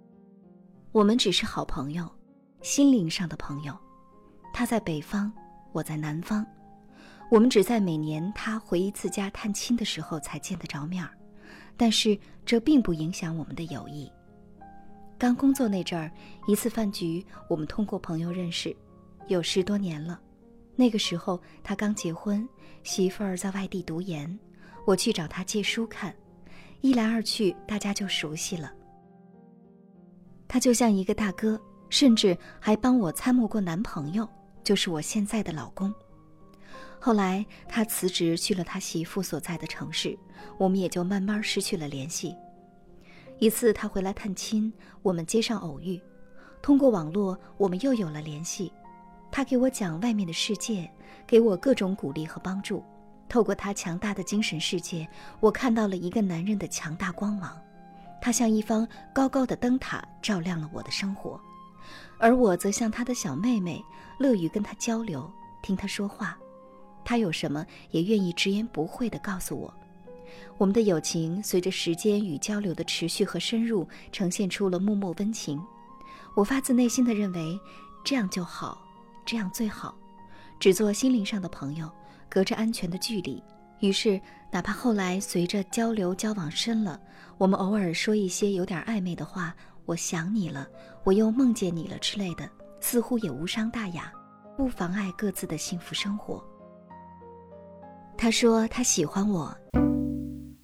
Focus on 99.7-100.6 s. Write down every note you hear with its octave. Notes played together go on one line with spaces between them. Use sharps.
C#2 B3 D4